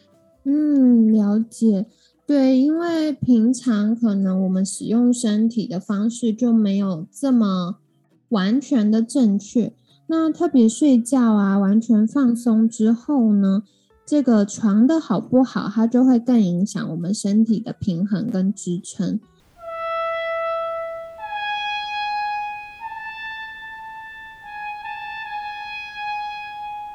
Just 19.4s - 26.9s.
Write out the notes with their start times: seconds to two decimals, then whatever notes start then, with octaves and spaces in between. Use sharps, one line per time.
19.59 E5
21.21 G#5
22.82 A5
23.63 A5
24.44 G#5
24.84 A5
25.24 G#5